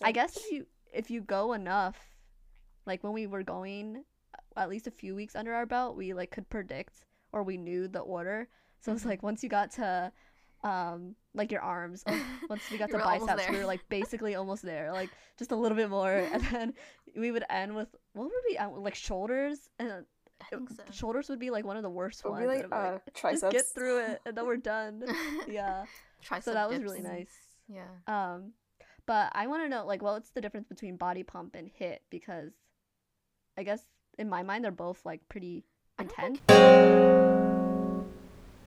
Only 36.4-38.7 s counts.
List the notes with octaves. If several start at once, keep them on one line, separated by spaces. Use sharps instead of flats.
F#3 G#3 C4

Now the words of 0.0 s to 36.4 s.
I guess if you if you go enough, like when we were going, at least a few weeks under our belt, we like could predict or we knew the order. So it's Mm-hmm. like once you got to um like your arms, oh, once we got to biceps, we were like basically almost there, like just a little bit more, and then we would end with what would we end with like shoulders and. I think so. it- Shoulders would be like one of the worst It'll ones. be like, and I'm uh, just triceps. get through it, and then we're done. yeah. Tricep So that was really nice. Yeah. Um, but I want to know like what's the difference between body pump and HIIT because I guess in my mind they're both like pretty I don't intense.